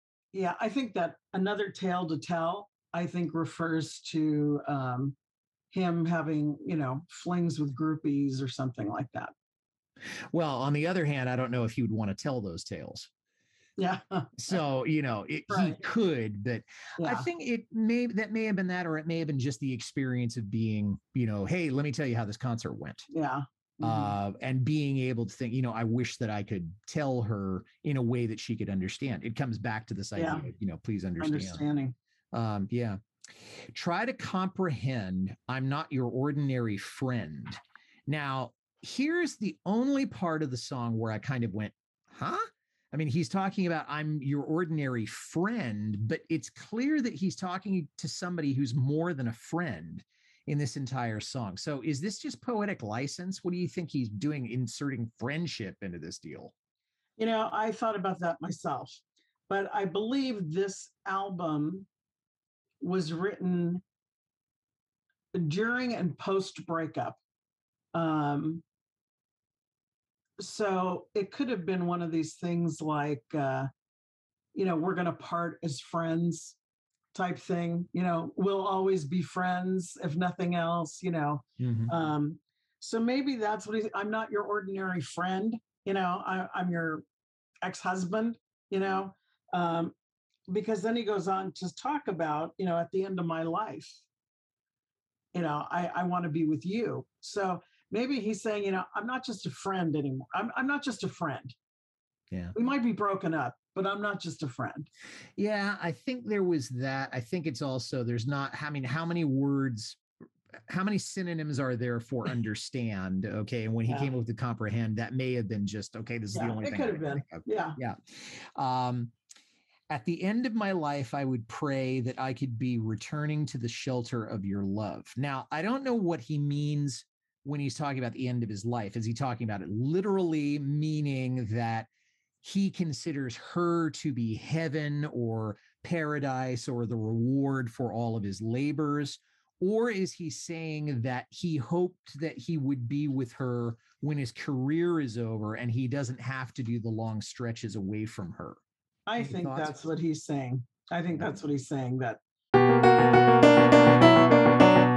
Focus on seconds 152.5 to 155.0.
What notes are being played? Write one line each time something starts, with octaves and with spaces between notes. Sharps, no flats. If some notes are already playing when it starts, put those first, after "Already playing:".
B2 G4
A#3
A#3 F#4
B2
B2 F#4
A#3
A#3 D4
B2
A#3 D4
B2
F#3 E4
B2
A#3 D4
B2
F#3 D4
B2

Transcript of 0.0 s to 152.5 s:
yeah, I think that another tale to tell, I think refers to um him having, you know, flings with groupies or something like that. Well, on the other hand, I don't know if he would want to tell those tales. Yeah. So, you know, it, he could, but I think it may that may have been that, or it may have been just the experience of being, you know, hey, let me tell you how this concert went. Yeah. Mhm. uh, and being able to think, you know, I wish that I could tell her in a way that she could understand. It comes back to this idea, Yeah. of, you know, please understand. Understanding. Um, yeah. Try to comprehend. I'm not your ordinary friend. Now, here's the only part of the song where I kind of went, huh? I mean, he's talking about I'm your ordinary friend, but it's clear that he's talking to somebody who's more than a friend in this entire song. So is this just poetic license? What do you think he's doing inserting friendship into this deal? You know, I thought about that myself, but I believe this album was written during and post breakup. Um, so it could have been one of these things like, uh, you know, we're going to part as friends type thing. You know, we'll always be friends if nothing else, you know. Um, so maybe that's what he's, I'm not your ordinary friend, you know, I, I'm your ex-husband, you know, um, because then he goes on to talk about, you know, at the end of my life, you know, I, I want to be with you. So maybe he's saying, you know, I'm not just a friend anymore. I'm, I'm not just a friend. Yeah. We might be broken up, but I'm not just a friend. Yeah, I think there was that. I think it's also there's not. I mean, how many words, how many synonyms are there for understand? Okay, and when he Yeah. came up with the comprehend, that may have been just okay. This is the Yeah, only it thing. could have been. Yeah. Yeah. Um, at the end of my life, I would pray that I could be returning to the shelter of your love. Now, I don't know what he means when he's talking about the end of his life? Is he talking about it literally, meaning that he considers her to be heaven or paradise or the reward for all of his labors? Or is he saying that he hoped that he would be with her when his career is over and he doesn't have to do the long stretches away from her? I Any think thoughts? that's what he's saying. I think that's what he's saying that